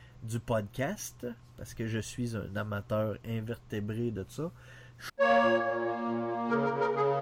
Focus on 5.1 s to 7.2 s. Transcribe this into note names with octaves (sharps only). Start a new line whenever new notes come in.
A#3 C#5
A#2
A#2
A#3
A#2
A#3
C#3 A#4
A#4
C#3
A#4
C#3 G#4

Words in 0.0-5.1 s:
du podcast, parce que je suis un amateur invertébré de ça, je